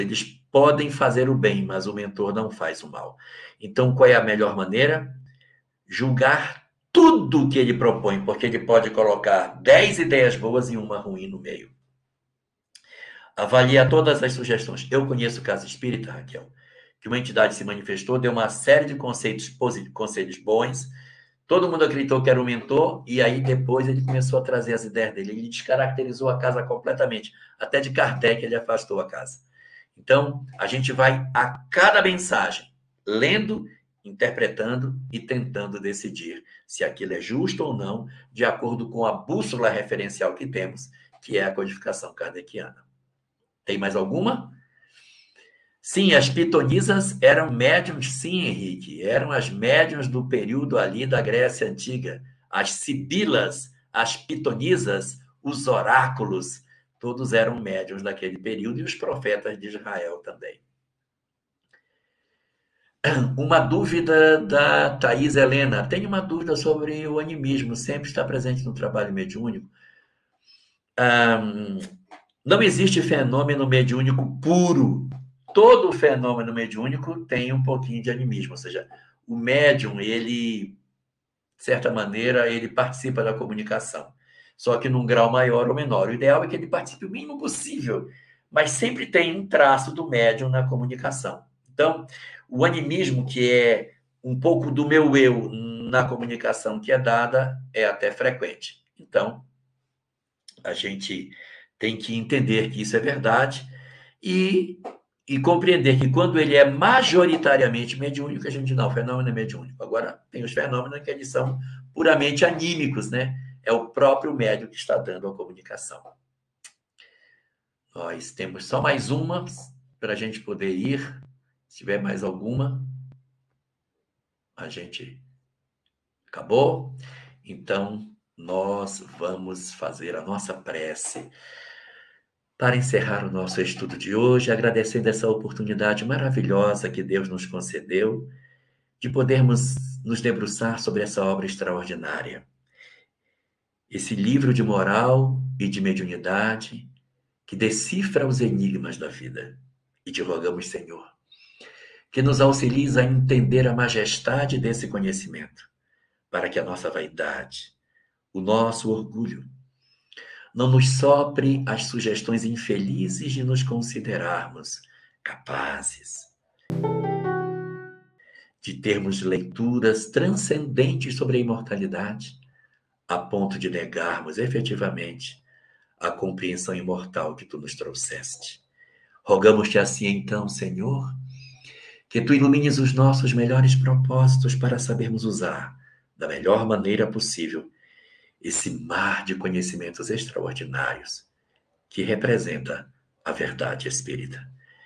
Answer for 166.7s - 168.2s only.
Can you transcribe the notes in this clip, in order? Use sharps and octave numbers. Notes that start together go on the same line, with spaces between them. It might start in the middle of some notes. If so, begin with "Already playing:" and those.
Already playing: C3 E3 G3
A4
G4
F#4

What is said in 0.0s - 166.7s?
eles podem fazer o bem, mas o mentor não faz o mal. Então, qual é a melhor maneira? Julgar tudo que ele propõe, porque ele pode colocar dez ideias boas e uma ruim no meio. Avalia todas as sugestões. Eu conheço o caso espírita, Raquel que uma entidade se manifestou, deu uma série de conceitos, conselhos bons, todo mundo acreditou que era o mentor, e aí depois ele começou a trazer as ideias dele. Ele descaracterizou a casa completamente. Até de Kardec ele afastou a casa. Então, a gente vai a cada mensagem, lendo interpretando e tentando decidir se aquilo é justo ou não, de acordo com a bússola referencial que temos, que é a codificação kardeciana. Tem mais alguma? Sim, as pitonisas eram médiums, sim, Henrique, eram as médiums do período ali da Grécia Antiga. As sibilas, as pitonisas, os oráculos, todos eram médiums daquele período e os profetas de Israel também. Uma dúvida da Thais Helena. Tem uma dúvida sobre o animismo, sempre está presente no trabalho mediúnico. Um, não existe fenômeno mediúnico puro. Todo fenômeno mediúnico tem um pouquinho de animismo, ou seja, o médium, ele, de certa maneira, ele participa da comunicação, só que num grau maior ou menor. O ideal é que ele participe o mínimo possível, mas sempre tem um traço do médium na comunicação. Então, o animismo, que é um pouco do meu eu na comunicação que é dada, é até frequente. Então, a gente tem que entender que isso é verdade e, e compreender que quando ele é majoritariamente mediúnico, a gente não, o fenômeno é mediúnico. Agora, tem os fenômenos que eles são puramente anímicos, né? É o próprio médium que está dando a comunicação. Nós temos só mais uma para a gente poder ir. Se tiver mais alguma, a gente acabou. Então, nós vamos fazer a nossa prece para encerrar o nosso estudo de hoje, agradecendo essa oportunidade maravilhosa que Deus nos concedeu de podermos nos debruçar sobre essa obra extraordinária. Esse livro de moral e de mediunidade que decifra os enigmas da vida. E te rogamos, Senhor, que nos auxilies a entender a majestade desse conhecimento, para que a nossa vaidade, o nosso orgulho, não nos sopre as sugestões infelizes de nos considerarmos capazes